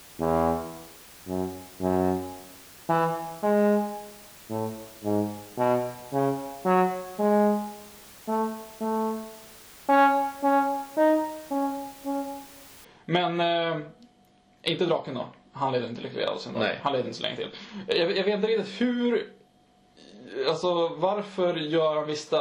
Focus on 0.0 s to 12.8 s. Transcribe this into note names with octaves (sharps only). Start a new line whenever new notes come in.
E2
F#2
F#2
E3
G#3
A2
G#2
B2
C#3
F#3
G#3
A3
A3
C#4
C#4
D#4
C#4
C#4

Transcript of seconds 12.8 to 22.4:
Men eh, inte draken då. Han levde inte lycklig alls. Han levde inte så länge till. Jag, jag vet inte riktigt hur... Alltså varför Göran visste